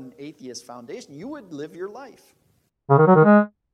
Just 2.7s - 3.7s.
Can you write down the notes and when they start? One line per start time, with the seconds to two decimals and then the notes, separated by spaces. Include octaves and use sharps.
2.90 C#3
2.99 D#3
3.07 F#3
3.16 D#3
3.24 G#3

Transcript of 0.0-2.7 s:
an atheist foundation. You would live your life.